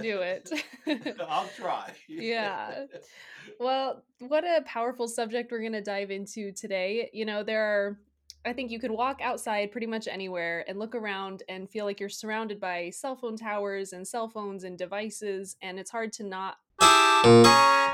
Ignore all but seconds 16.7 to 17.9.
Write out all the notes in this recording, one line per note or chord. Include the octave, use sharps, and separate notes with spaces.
E4 G4 G#4 E5 A5
A#2
C#4 G#4 A#5 C#6